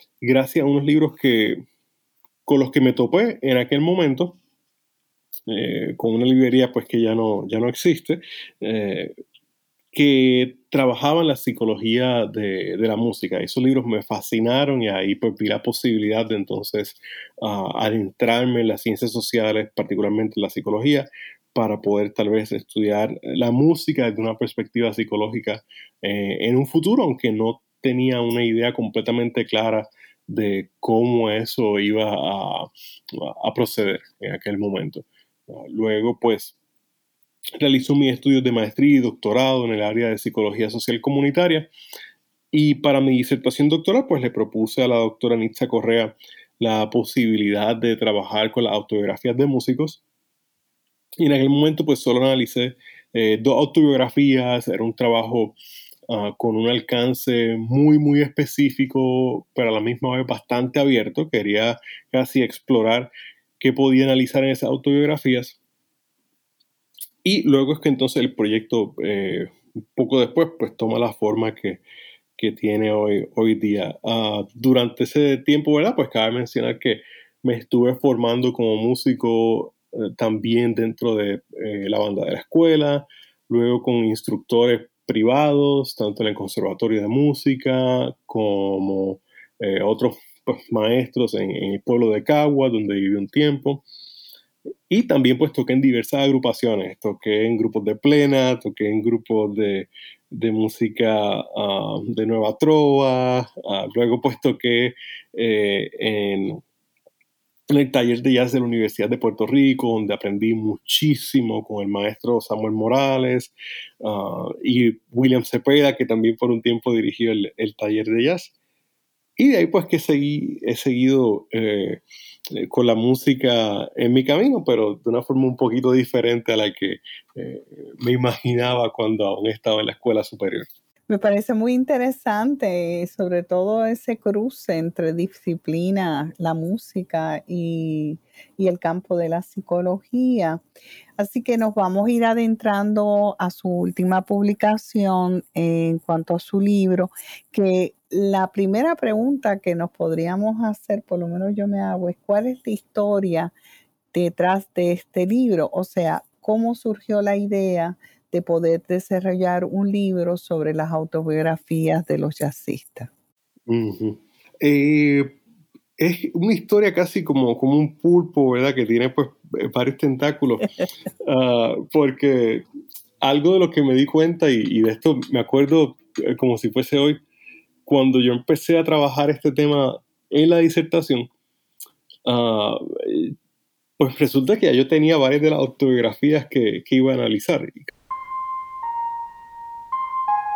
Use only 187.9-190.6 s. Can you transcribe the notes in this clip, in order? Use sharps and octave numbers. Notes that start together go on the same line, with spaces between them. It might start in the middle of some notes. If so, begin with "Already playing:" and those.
C6
A#5
C6
G#5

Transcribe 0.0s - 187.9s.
gracias a unos libros que, con los que me topé en aquel momento eh, con una librería pues que ya no, ya no existe, eh, que trabajaba en la psicología de, la música. Esos libros me fascinaron y ahí pues vi la posibilidad de entonces uh, adentrarme en las ciencias sociales, particularmente en la psicología, para poder tal vez estudiar la música desde una perspectiva psicológica eh, en un futuro, aunque no tenía una idea completamente clara de cómo eso iba a, a proceder en aquel momento. luego, pues, realizó mis estudios de maestría y doctorado en el área de psicología social comunitaria. Y para mi disertación doctoral, pues le propuse a la doctora Nitza Correa la posibilidad de trabajar con las autobiografías de músicos. Y en aquel momento, pues solo analicé eh, dos autobiografías, era un trabajo ah, con un alcance muy, muy específico, pero a la misma vez bastante abierto. Quería casi explorar qué podía analizar en esas autobiografías. Y luego es que entonces el proyecto, eh, poco después, pues toma la forma que, tiene hoy, hoy día. Ah, durante ese tiempo, ¿verdad? Pues cabe mencionar que me estuve formando como músico eh, también dentro de eh, la banda de la escuela, luego con instructores privados, tanto en el Conservatorio de Música como otros pues, maestros en, en, el pueblo de Cagua, donde viví un tiempo. Y también pues toqué en diversas agrupaciones, toqué en grupos de plena, toqué en grupos de, de música ah, de Nueva Trova, ah, luego pues toqué eh, en, en, el taller de jazz de la Universidad de Puerto Rico, donde aprendí muchísimo con el maestro Samuel Morales ah, y William Cepeda, que también por un tiempo dirigió el, el taller de jazz. Y de ahí pues que seguí, he seguido... Eh, con la música en mi camino, pero de una forma un poquito diferente a la que eh, me imaginaba cuando aún estaba en la escuela superior. Me parece muy interesante, sobre todo ese cruce entre disciplina, la música y, y, el campo de la psicología. Así que nos vamos a ir adentrando a su última publicación en cuanto a su libro, que la primera pregunta que nos podríamos hacer, por lo menos yo me hago, es cuál es la historia detrás de este libro, o sea, cómo surgió la idea de poder desarrollar un libro sobre las autobiografías de los jazzistas. Eh, es una historia casi como, como un pulpo, ¿verdad? Que tiene pues varios tentáculos, ah, porque algo de lo que me di cuenta, y, y de esto me acuerdo eh, como si fuese hoy, cuando yo empecé a trabajar este tema en la disertación, uh, pues resulta que yo tenía varias de las autobiografías que, que iba a analizar y,